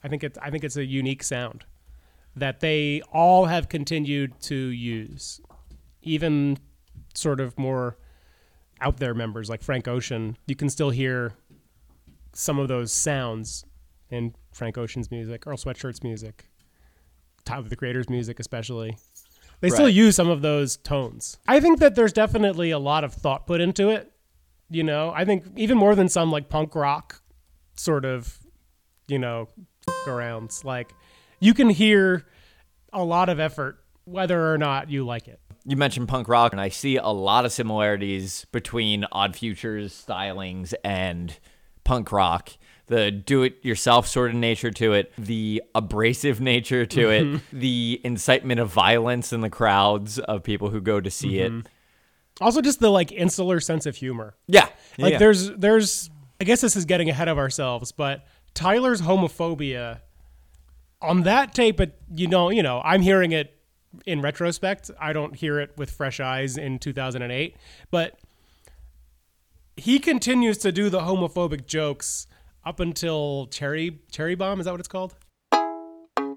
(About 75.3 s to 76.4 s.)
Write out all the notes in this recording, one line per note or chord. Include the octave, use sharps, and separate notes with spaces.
E4 G#4
C#3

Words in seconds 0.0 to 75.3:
I think it. I think it's a unique sound that they all have continued to use, even sort of more out there members like Frank Ocean. You can still hear some of those sounds in Frank Ocean's music, Earl Sweatshirt's music, Tyler the Creator's music, especially. They still use some of those tones. I think that there's definitely a lot of thought put into it. You know, I think even more than some like punk rock sort of, you know, arounds. Like you can hear a lot of effort whether or not you like it. You mentioned punk rock, and I see a lot of similarities between Odd Futures stylings and punk rock. The do it yourself sort of nature to it, the abrasive nature to it, mm-hmm. the incitement of violence in the crowds of people who go to see it. Mm-hmm. Also, just the like insular sense of humor. Yeah. Like yeah. there's there's I guess this is getting ahead of ourselves, but Tyler's homophobia on that tape you know, you know, I'm hearing it in retrospect. I don't hear it with fresh eyes in 2008, but he continues to do the homophobic jokes up until Cherry Cherry Bomb, is that what it's called?